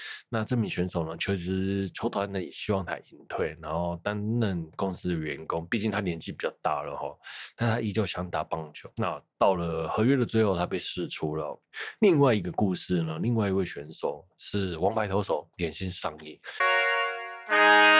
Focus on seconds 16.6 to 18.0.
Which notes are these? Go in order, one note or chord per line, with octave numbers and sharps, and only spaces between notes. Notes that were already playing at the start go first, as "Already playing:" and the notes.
Already playing: F#4 A#4 C#5 F5
G#3 D#4 G#4